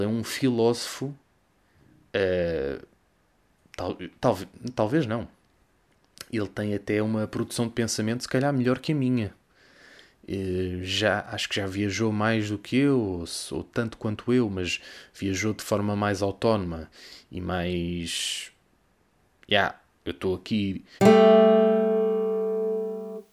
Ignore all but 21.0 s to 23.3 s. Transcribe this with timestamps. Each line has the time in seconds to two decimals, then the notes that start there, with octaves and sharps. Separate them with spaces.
21.01 G3 A3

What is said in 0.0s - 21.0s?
é um filósofo Uh, tal, tal, talvez não. Ele tem até uma produção de pensamento, se calhar melhor que a minha. Uh, já acho que já viajou mais do que eu, ou, ou tanto quanto eu, mas viajou de forma mais autónoma e mais. Yeah, eu estou aqui